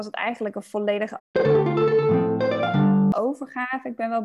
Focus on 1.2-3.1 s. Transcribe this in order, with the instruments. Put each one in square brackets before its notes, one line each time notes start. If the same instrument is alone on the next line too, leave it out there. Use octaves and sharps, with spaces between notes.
[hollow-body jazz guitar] C5
D3 A3 D4 A4
G4
F4
A4
A4
A4
A2 F3 C4
C5
D5
F5
D3 G3 D4